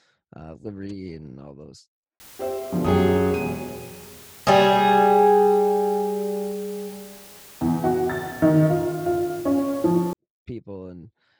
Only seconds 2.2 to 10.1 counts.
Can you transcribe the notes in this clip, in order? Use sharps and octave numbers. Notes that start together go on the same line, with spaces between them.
G4 C5 E5
B2 D3 F3
F#2 F#3 G4 G#4 D#6
E1 D#7
G3 G#4
E2
F#4
A6
D#3
F4
F4
C#4
F3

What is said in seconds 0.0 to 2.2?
uh, liberty and all those